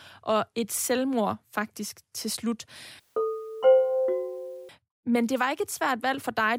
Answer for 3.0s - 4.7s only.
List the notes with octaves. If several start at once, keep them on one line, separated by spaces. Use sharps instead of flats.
A4
C5 G5 C6
F#4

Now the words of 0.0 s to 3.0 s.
og et selvmord faktisk til slut.